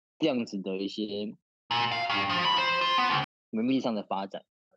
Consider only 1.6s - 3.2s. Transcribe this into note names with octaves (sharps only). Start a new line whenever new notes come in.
A#2
F5
G2
F3
B5
C5
F4
B3
C#2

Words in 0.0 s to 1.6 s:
这样子的一些